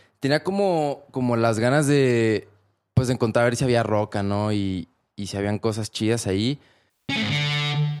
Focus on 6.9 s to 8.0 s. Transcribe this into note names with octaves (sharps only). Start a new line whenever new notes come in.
C#4
A3
G#2
D3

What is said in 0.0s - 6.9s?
Tenía como, como las ganas de, pues, de encontrar a ver si había roca, ¿no? Y, y si habían cosas chidas ahí.